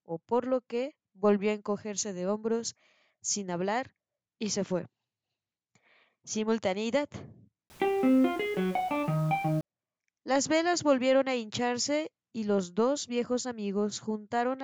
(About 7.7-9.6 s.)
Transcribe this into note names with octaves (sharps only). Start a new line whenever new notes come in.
G4
C4
F4
G#4
F#3
F#5
D4
D#3
G5
D#3